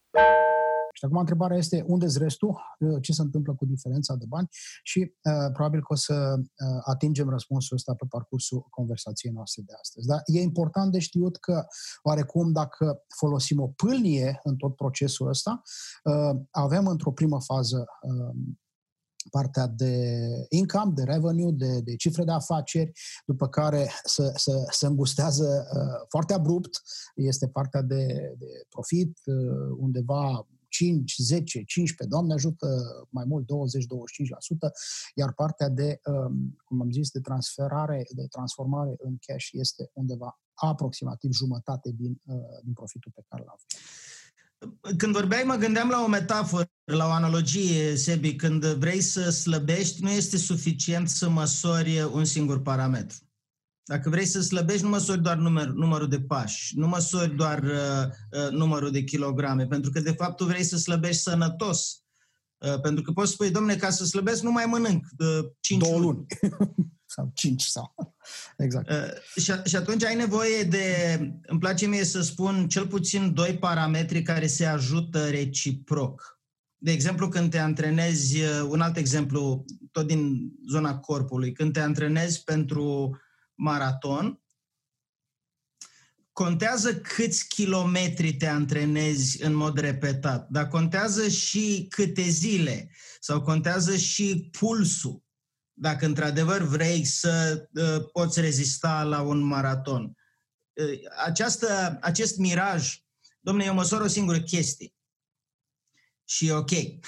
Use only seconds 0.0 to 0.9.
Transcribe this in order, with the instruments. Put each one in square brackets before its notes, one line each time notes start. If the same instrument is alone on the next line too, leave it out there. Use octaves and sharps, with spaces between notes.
[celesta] A#4 D#5 A5 G6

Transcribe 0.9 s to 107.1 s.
Și acum întrebarea este unde restul, uh, ce se întâmplă cu diferența de bani și uh, probabil că o să uh, atingem răspunsul ăsta pe parcursul conversației noastre de astăzi. Dar e important de știut că oarecum dacă folosim o pâlnie în tot procesul ăsta, uh, avem într-o primă fază uh, partea de income, de revenue, de, de cifre de afaceri, după care se, se, se îngustează uh, foarte abrupt, este partea de, de profit, uh, undeva 5, 10, 15, Doamne ajută mai mult 20-25%, iar partea de, um, cum am zis, de transferare, de transformare în cash este undeva aproximativ jumătate din, uh, din profitul pe care l-am când vorbeai, mă gândeam la o metaforă, la o analogie, Sebi. Când vrei să slăbești, nu este suficient să măsori un singur parametru. Dacă vrei să slăbești, nu măsori doar număr, numărul de pași, nu măsori doar uh, uh, numărul de kilograme, pentru că, de fapt, tu vrei să slăbești sănătos. Uh, pentru că poți spune, domne, ca să slăbesc, nu mai mănânc uh, 5 Două luni. sau 5 sau... Exact. Uh, și, și atunci ai nevoie de, îmi place mie să spun, cel puțin doi parametri care se ajută reciproc. De exemplu, când te antrenezi, uh, un alt exemplu, tot din zona corpului, când te antrenezi pentru maraton, contează câți kilometri te antrenezi în mod repetat, dar contează și câte zile sau contează și pulsul dacă într-adevăr vrei să uh, poți rezista la un maraton. Uh, această, acest miraj, domnule, eu măsor o singură chestie și e ok. Uh-huh,